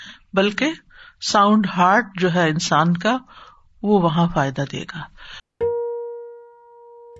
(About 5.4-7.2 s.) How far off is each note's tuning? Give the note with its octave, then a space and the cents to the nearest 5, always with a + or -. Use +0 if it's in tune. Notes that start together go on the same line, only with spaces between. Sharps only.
A#4 +25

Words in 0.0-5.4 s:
بلکہ ساؤنڈ ہارٹ جو ہے انسان کا، وہ وہاں فائدہ دے گا۔